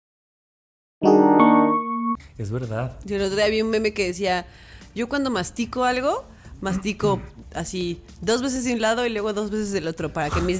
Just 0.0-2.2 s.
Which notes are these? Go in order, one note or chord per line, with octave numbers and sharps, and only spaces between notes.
D#3 G3 D4 D#4 F#4 G#4
A#3 C#6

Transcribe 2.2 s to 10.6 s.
Es verdad. yo el otro día vi un meme que decía, yo cuando mastico algo, mastico así dos veces de un lado y luego dos veces del otro para que mis